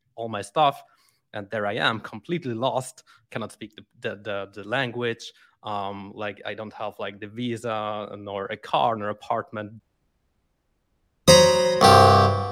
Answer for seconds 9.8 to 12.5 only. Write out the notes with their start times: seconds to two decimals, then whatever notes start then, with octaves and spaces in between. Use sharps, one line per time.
11.28 F#3 C5 A#5 B5 D#6
11.81 C2 G2 G4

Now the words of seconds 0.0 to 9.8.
all my stuff. And there I am, completely lost. Cannot speak the the the, the language. Um, like I don't have like the visa, nor a car, nor apartment.